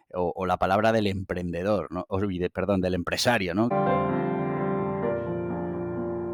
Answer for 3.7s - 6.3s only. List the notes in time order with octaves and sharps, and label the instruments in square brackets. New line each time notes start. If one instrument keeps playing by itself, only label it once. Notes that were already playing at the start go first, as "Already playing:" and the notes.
Already playing: [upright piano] F2 D3 G3 D5 F5 G5 C6
F1 C5 F5
F2
D3
G3
F1
A#2 A#4 D5
F3
A#1
A#1
A#2